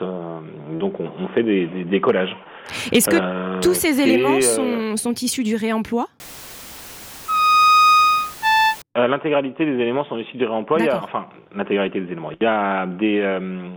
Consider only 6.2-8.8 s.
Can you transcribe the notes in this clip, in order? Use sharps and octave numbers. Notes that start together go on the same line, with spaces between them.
D#6
A5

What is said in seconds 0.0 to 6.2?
euh, donc on, on, fait des, des, collages. Est-ce que euh, tous ces éléments sont, sont issus du réemploi?